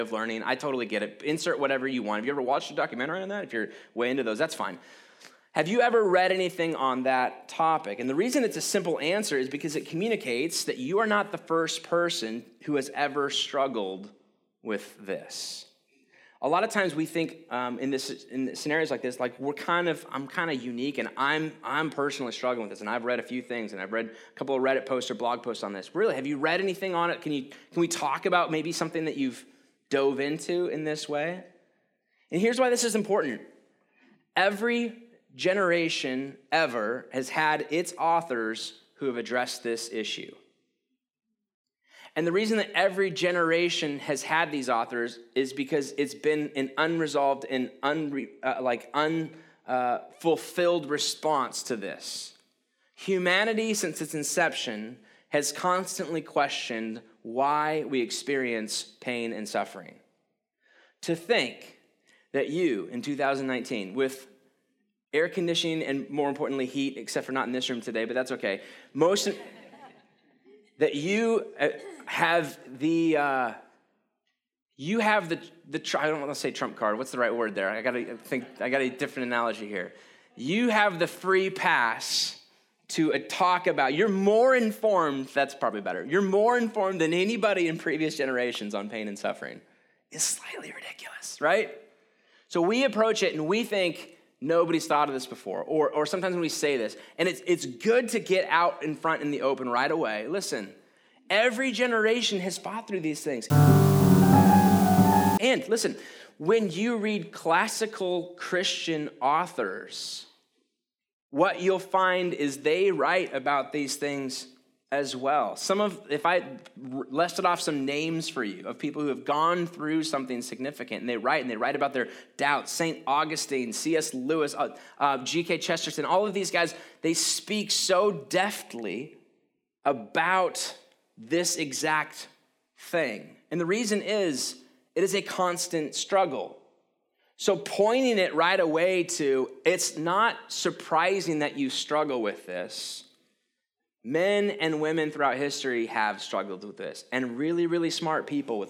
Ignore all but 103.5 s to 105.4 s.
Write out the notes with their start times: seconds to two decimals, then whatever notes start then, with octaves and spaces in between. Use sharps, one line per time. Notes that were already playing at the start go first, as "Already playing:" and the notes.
Already playing: G#1 D3
103.67 G3
104.00 F#2
104.22 G5
104.32 G2 G#5
104.45 G5
104.50 G#5
104.65 G#3 G5
104.81 F#5
104.98 G2
105.05 A5
105.12 G#5
105.20 A5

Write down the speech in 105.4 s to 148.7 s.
And listen, when you read classical Christian authors, what you'll find is they write about these things as well. Some of, if I listed off some names for you of people who have gone through something significant, and they write and they write about their doubts. St. Augustine, C.S. Lewis, uh, uh, G.K. Chesterton, all of these guys, they speak so deftly about this exact thing. And the reason is, it is a constant struggle. So, pointing it right away to it's not surprising that you struggle with this. Men and women throughout history have struggled with this, and really, really smart people with